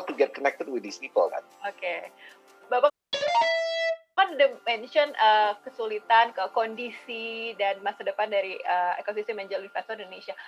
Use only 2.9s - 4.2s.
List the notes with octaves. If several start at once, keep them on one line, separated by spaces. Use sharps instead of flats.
C#5
D5
F5
A#5
E5